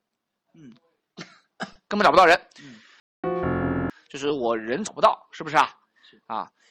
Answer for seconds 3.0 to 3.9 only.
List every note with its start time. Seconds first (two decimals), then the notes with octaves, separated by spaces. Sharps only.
3.24 F3 F#4
3.43 F1
3.61 C#3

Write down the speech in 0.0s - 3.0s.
嗯，根本找不到人，嗯，